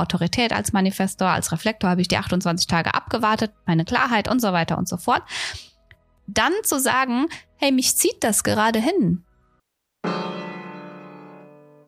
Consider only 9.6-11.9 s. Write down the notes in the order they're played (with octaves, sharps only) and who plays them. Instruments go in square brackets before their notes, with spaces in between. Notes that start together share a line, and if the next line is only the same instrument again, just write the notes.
[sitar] D3 B3 C5 [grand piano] F3 F#3 G#3